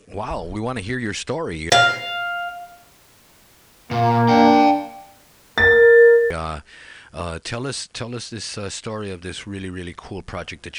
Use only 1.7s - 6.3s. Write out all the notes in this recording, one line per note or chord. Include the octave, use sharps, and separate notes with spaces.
F5
A#2 A#3
D4 F5 G5
A#4 A6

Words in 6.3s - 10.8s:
Uh, uh, tell us, tell us this uh, story of this really, really cool project that